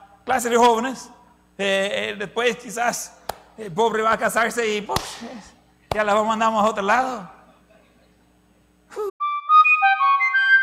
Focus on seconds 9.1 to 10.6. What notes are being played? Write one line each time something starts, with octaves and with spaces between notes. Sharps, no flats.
D6
D#6
D#7
G5
C#6
C7
G6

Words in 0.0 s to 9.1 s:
clase de jóvenes, eh, eh, después quizás el pobre va a casarse y pues, ya la mandamos a otro lado.